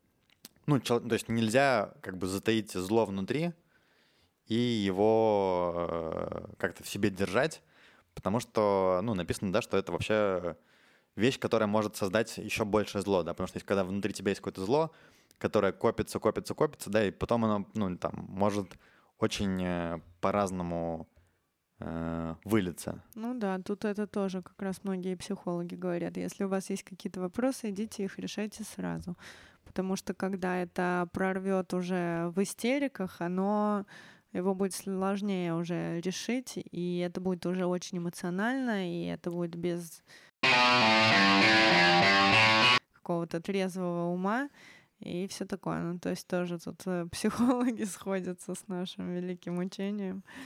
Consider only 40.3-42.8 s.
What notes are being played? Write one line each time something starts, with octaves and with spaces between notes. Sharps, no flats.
C3
B2
A2
G2
A2
F2
G2
A2
B2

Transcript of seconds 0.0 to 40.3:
ну, чел- то есть нельзя как бы затаить зло внутри и его э, как-то в себе держать, потому что, ну, написано, да, что это вообще вещь, которая может создать еще большее зло, да, потому что если когда внутри тебя есть какое-то зло, которое копится, копится, копится, да, и потом оно, ну, там, может очень э, по-разному э, вылиться. Ну да, тут это тоже как раз многие психологи говорят. Если у вас есть какие-то вопросы, идите их решайте сразу. Потому что когда это прорвет уже в истериках, оно его будет сложнее уже решить, и это будет уже очень эмоционально, и это будет без